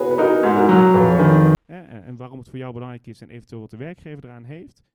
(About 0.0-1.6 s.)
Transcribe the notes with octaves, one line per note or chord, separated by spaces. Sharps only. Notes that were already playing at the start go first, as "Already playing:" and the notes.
Already playing: F#4 G#4 B4 C#5
B4
D#4 F#4 A#4
G#2
F#4 A#4
F#3
F2 G#4 B4
C#5
D#3 G#4 B4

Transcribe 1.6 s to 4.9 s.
Hè, en waarom het voor jou belangrijk is en eventueel wat de werkgever eraan heeft.